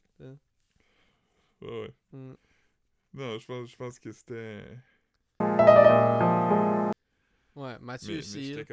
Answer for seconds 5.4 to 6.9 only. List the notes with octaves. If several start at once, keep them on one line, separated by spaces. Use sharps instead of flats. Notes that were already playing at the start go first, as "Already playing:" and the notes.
Already playing: A#2 F3 G#3
A#2 E5
D#5
D5
A#2 D#5
F3
G#3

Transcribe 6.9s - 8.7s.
Ouais, Mathieu Mais- Cyr.